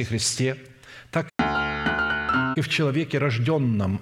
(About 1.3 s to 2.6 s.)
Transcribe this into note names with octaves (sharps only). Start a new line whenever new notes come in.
D2
F6
D2 F#6
F6
F#6
E6
C3 F6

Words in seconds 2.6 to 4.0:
и в человеке, рожденном